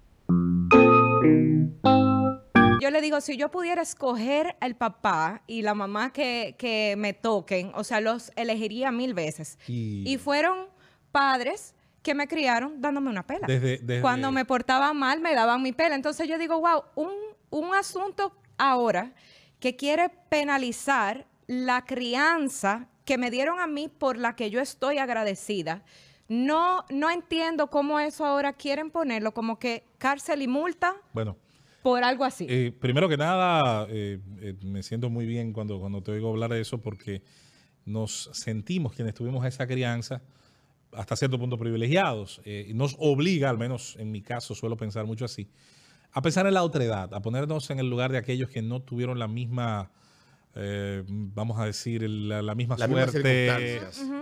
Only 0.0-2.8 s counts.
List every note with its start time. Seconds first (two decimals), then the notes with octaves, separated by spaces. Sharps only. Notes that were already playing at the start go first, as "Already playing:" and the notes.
0.29 F2
0.71 A#2 C4 A4 D#6
1.21 B2 D#3
1.84 G#2 C4 E6
2.55 G#1 G2 A#2 G5 D6 G#6